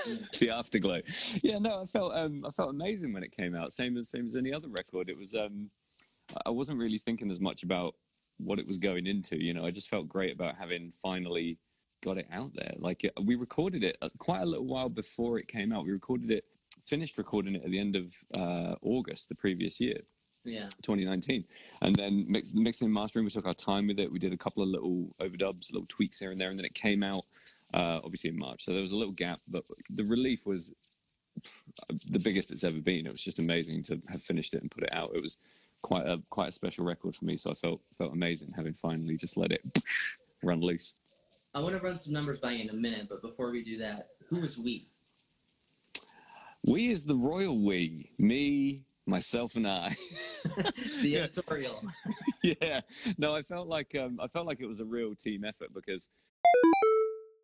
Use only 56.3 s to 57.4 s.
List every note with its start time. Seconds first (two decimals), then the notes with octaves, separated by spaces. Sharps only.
56.45 F5
56.54 B4
56.64 E4
56.73 G5
56.82 A4